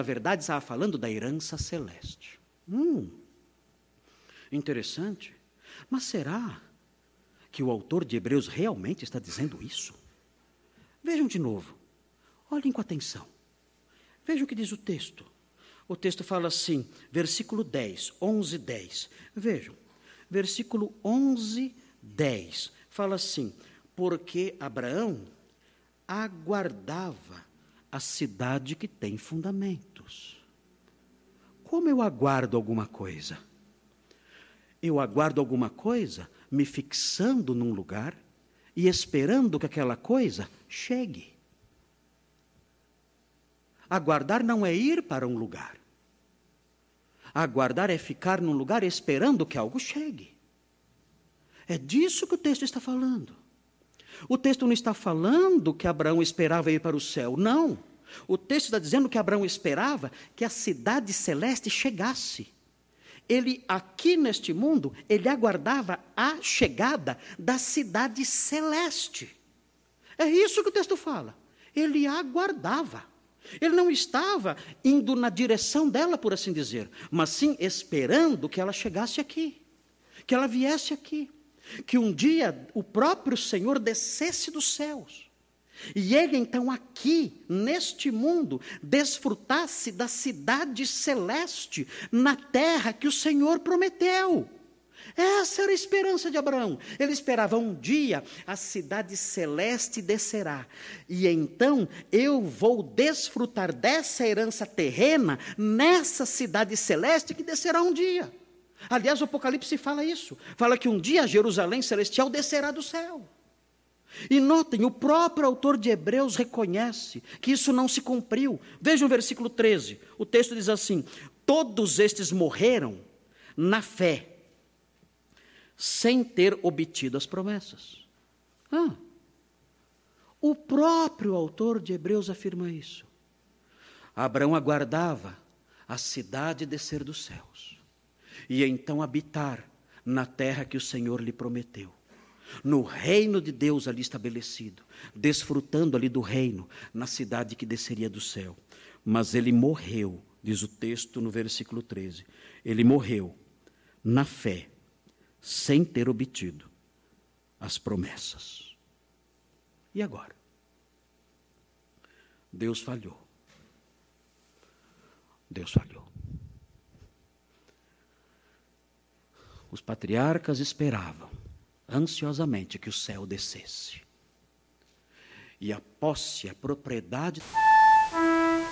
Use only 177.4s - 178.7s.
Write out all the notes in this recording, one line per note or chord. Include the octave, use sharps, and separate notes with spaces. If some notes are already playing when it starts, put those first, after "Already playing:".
A5
E4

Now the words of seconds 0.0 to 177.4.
verdade estava falando da herança celeste. Hum, interessante. Mas será que o autor de Hebreus realmente está dizendo isso? Vejam de novo. Olhem com atenção. Vejam o que diz o texto. O texto fala assim, versículo 10, 11, 10. Vejam, versículo 11, 10 fala assim: porque Abraão aguardava a cidade que tem fundamentos. Como eu aguardo alguma coisa? Eu aguardo alguma coisa me fixando num lugar e esperando que aquela coisa chegue. Aguardar não é ir para um lugar. Aguardar é ficar num lugar esperando que algo chegue. É disso que o texto está falando. O texto não está falando que Abraão esperava ir para o céu, não. O texto está dizendo que Abraão esperava que a cidade celeste chegasse. Ele, aqui neste mundo, ele aguardava a chegada da cidade celeste. É isso que o texto fala. Ele aguardava. Ele não estava indo na direção dela, por assim dizer, mas sim esperando que ela chegasse aqui, que ela viesse aqui que um dia o próprio Senhor descesse dos céus. E ele então aqui, neste mundo, desfrutasse da cidade celeste na terra que o Senhor prometeu. Essa era a esperança de Abraão. Ele esperava um dia a cidade celeste descerá. E então eu vou desfrutar dessa herança terrena nessa cidade celeste que descerá um dia. Aliás, o Apocalipse fala isso. Fala que um dia Jerusalém celestial descerá do céu. E notem, o próprio autor de Hebreus reconhece que isso não se cumpriu. Vejam o versículo 13. O texto diz assim: Todos estes morreram na fé, sem ter obtido as promessas. Ah, o próprio autor de Hebreus afirma isso. Abraão aguardava a cidade descer dos céus e então habitar na terra que o Senhor lhe prometeu. No reino de Deus ali estabelecido, desfrutando ali do reino, na cidade que desceria do céu. Mas ele morreu, diz o texto no versículo 13. Ele morreu na fé, sem ter obtido as promessas. E agora? Deus falhou. Deus falhou. Os patriarcas esperavam ansiosamente que o céu descesse. E a posse, a propriedade